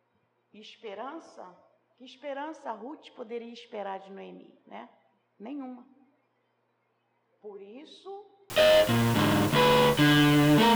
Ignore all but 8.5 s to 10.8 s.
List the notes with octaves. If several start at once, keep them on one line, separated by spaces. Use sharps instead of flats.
C5 D#5
A#2
G#2 D3
D2 B4
D3
A3 A#4